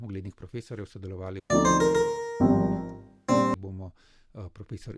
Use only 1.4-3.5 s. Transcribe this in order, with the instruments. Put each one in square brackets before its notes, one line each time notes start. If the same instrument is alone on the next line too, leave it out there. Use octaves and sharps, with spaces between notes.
[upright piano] D2 D3 F3 C4 D#4 [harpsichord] D5
[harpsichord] C5
A#4
A#4
[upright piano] G#1 G2 F3 C4 G4
[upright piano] A#2 G3 D4 [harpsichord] C4